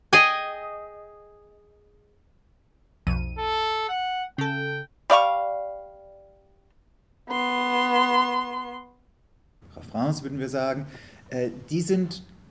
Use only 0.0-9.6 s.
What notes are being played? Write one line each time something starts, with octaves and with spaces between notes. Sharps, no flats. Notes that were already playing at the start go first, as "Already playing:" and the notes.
G#4 D#5 G5 G#5
B1 F2 D#7
A4
F#5
C#3 A4 G5
G3 D5 F5 C#6
B3 C6